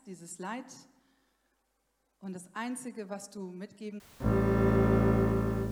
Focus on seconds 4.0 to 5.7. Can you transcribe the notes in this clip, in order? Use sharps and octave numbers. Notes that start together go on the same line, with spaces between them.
A1 G3